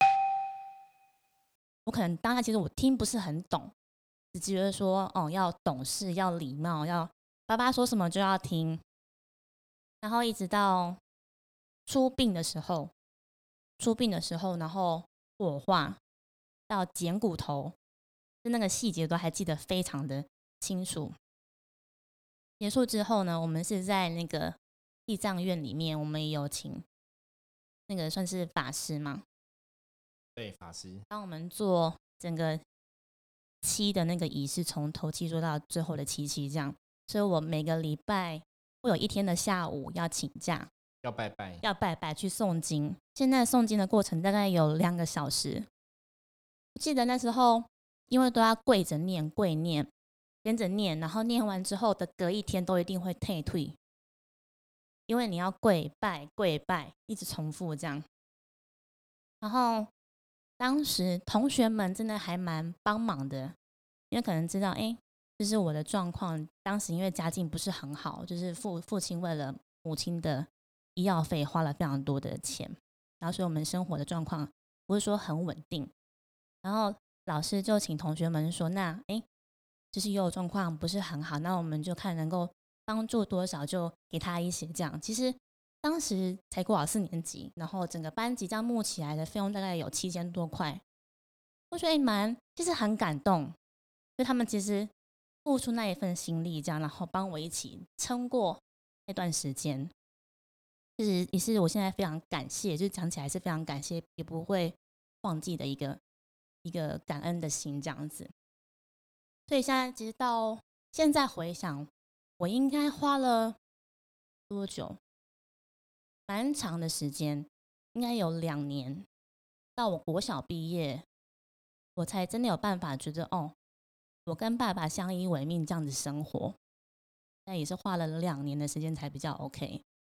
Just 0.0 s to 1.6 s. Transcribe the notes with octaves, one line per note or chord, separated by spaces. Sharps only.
G5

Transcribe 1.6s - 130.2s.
我可能当下其实我听不是很懂，只觉得说哦要懂事，要礼貌，要爸爸说什么就要听。然后一直到出殡的时候，出殡的时候，然后火化到剪骨头，就那个细节都还记得非常的清楚。结束之后呢，我们是在那个。地藏院里面，我们也有请那个算是法师嘛？对，法师当我们做整个七的那个仪式，从头七做到最后的七七这样。所以我每个礼拜会有一天的下午要请假，要拜拜，要拜拜去诵经。现在诵经的过程大概有两个小时。我记得那时候，因为都要跪着念、跪念、跟着念，然后念完之后的隔一天都一定会退退。因为你要跪拜跪拜，一直重复这样。然后当时同学们真的还蛮帮忙的，因为可能知道，哎，这是我的状况。当时因为家境不是很好，就是父父亲为了母亲的医药费花了非常多的钱，然后所以我们生活的状况不是说很稳定。然后老师就请同学们说，那哎，就是有状况不是很好，那我们就看能够。帮助多少就给他一些，这样其实当时才过好四年级，然后整个班级这样募起来的费用大概有七千多块，我觉得蛮其实很感动，就他们其实付出那一份心力，这样然后帮我一起撑过那段时间，其实也是我现在非常感谢，就讲起来是非常感谢，也不会忘记的一个一个感恩的心这样子。所以现在其实到现在回想。我应该花了多久？蛮长的时间，应该有两年。到我国小毕业，我才真的有办法觉得，哦，我跟爸爸相依为命这样子生活。那也是花了两年的时间才比较 OK。